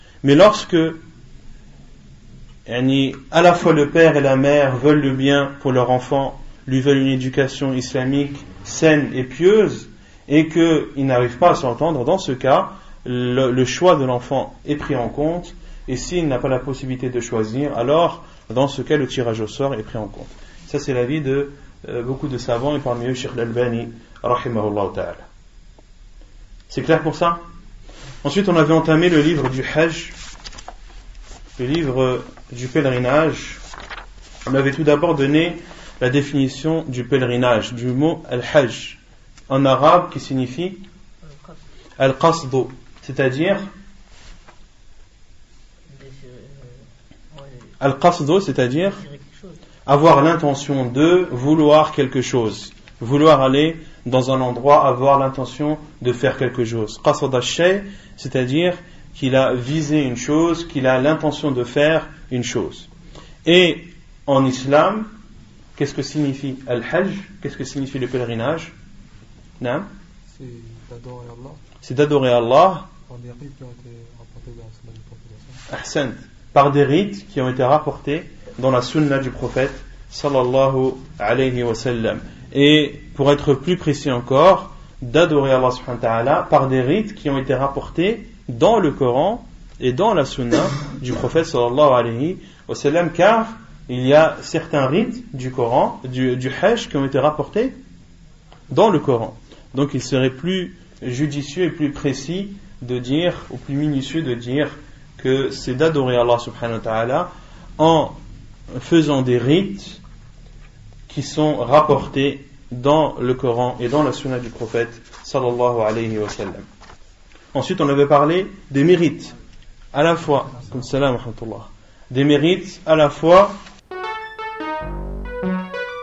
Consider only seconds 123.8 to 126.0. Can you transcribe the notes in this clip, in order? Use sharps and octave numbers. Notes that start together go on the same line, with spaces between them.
F#4
A4
A6
A4
D#4
G1
B4
F#3
C#5
B4
D6